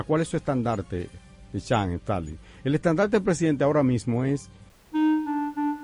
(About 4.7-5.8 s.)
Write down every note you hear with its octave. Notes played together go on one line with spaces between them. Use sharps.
D#4
D4
D4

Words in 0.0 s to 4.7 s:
¿Cuál es su estandarte, Chan Stalin? El estandarte del presidente ahora mismo es